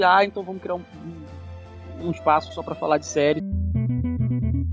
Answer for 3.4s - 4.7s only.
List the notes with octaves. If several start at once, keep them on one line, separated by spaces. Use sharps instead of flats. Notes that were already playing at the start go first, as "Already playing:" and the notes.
Already playing: G3
E2
B2 A3
B3
E2
B3
B2 A3
B3
E2 A3
C#4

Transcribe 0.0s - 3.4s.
Ah, então vamos criar um, um, espaço só para falar de série,